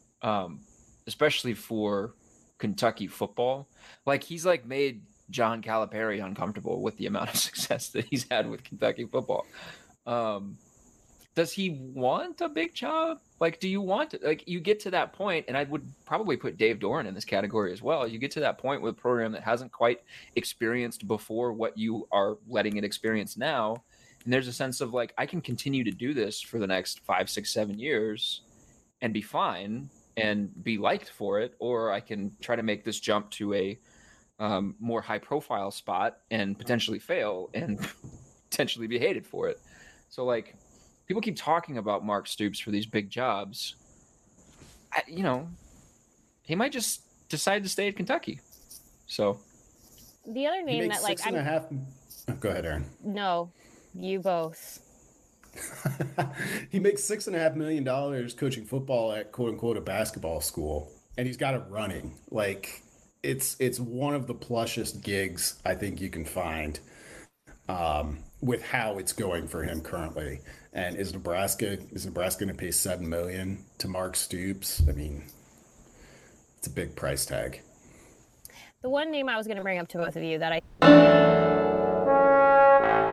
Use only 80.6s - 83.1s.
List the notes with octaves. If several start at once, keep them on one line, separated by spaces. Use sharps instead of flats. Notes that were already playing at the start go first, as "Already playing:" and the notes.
F#2 E3 A3 D4
C#4
A1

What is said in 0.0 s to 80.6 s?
um, especially for Kentucky football. Like he's like made John Calipari uncomfortable with the amount of success that he's had with Kentucky football. Um, does he want a big job? Like, do you want to, like you get to that point, and I would probably put Dave Doeren in this category as well. You get to that point with a program that hasn't quite experienced before what you are letting it experience now. And there's a sense of like, I can continue to do this for the next five, six, seven years and be fine and be liked for it, or I can try to make this jump to a um, more high profile spot and potentially fail and potentially be hated for it. So, like, people keep talking about Mark Stoops for these big jobs. I, you know, he might just decide to stay at Kentucky. So the other name that like I'm, half... oh, go ahead, Erin. No, you both. he makes six and a half million dollars coaching football at quote unquote a basketball school, and he's got it running. Like it's it's one of the plushest gigs I think you can find. Um, with how it's going for him currently. And is Nebraska is Nebraska going to pay seven million to Mark Stoops? I mean, it's a big price tag. The one name I was going to bring up to both of you that I